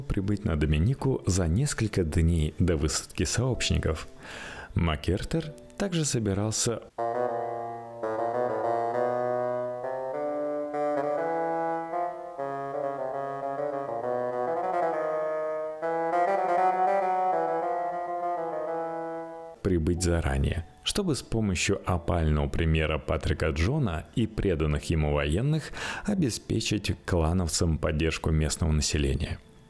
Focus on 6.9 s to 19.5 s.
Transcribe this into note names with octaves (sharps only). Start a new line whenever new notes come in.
A#2
B2
A#2
A2
A#2
B2
A2
A#2
B2
C3
D3
D3
C#3
D3
E3
F3
C#3
D3
C#3
C3
C#3
C#3
D3
C#3
A#2
B2
B2
E3
F3
F#3
F3
E3
D#3
E3
F3
G3
F#3
F3
F#3
F#3
G3
F#3
E3
E3
F3
F3
F3
F3
E3
D#3
E3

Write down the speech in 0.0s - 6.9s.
прибыть на Доминику за несколько дней до высадки сообщников. Маккертер также собирался